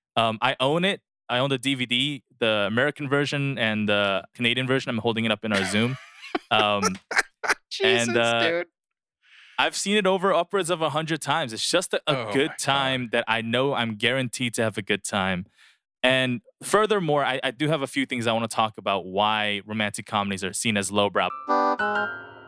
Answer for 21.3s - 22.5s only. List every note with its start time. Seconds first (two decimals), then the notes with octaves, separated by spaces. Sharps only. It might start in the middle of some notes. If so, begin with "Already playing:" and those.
Already playing: D6 E6
21.48 B3 D4 G4
21.79 G#3 E6 F#6
21.95 F6 G6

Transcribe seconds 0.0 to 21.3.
Um, I own it. I own the DVD, the American version and the Canadian version. I'm holding it up in our Zoom. Um, Jesus, And, uh, dude. I've seen it over upwards of a hundred times. It's just a, a Oh good my God. time that I know I'm guaranteed to have a good time. And furthermore, I, I do have a few things I want to talk about why romantic comedies are seen as lowbrow.